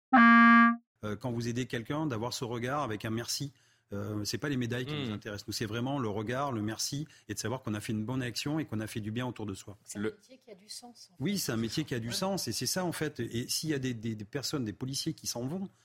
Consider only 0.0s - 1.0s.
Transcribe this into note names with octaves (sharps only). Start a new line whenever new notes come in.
C4
A#3